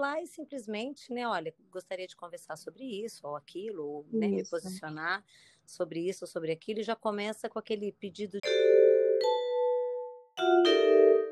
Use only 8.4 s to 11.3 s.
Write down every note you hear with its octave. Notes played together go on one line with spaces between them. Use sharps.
F#4 G4 A4 C5 D5
B4 A5
F4 F#4 E5 F#5
D#4 G4 A4 A#4 D5 E5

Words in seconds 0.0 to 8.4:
lá e simplesmente, né, olha, gostaria de conversar sobre isso ou aquilo, ou né, me posicionar sobre isso ou sobre aquilo, e já começa com aquele pedido